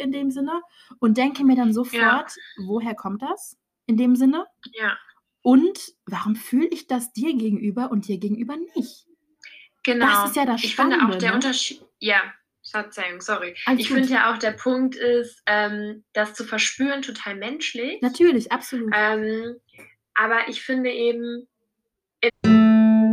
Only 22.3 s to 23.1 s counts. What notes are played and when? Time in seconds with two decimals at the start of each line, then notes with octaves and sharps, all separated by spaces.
22.44 A3